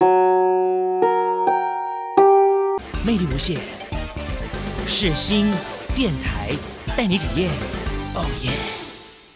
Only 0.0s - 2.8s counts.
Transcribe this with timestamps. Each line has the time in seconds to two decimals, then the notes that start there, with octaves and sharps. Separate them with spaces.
0.01 F#3
1.02 A#4
1.47 G5
2.17 G4